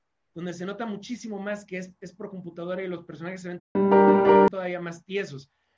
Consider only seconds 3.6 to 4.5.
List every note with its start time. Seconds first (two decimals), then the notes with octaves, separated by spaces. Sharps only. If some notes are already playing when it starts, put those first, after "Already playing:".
3.75 G3
3.91 D4 G4 A#4
4.08 G3
4.25 D4 G4 A#4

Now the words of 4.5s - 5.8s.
todavía más tiesos.